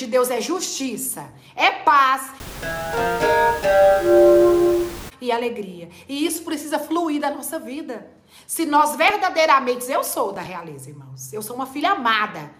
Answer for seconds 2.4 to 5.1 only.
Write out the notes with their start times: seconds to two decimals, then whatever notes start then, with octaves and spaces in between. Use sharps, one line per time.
2.63 E3
2.93 F3 A#4
3.20 G#3 A#3 D#4
3.63 G3 G#4
4.00 F4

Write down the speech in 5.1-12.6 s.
e alegria. E isso precisa fluir da nossa vida. Se nós verdadeiramente, eu sou da realeza, irmãos. Eu sou uma filha amada,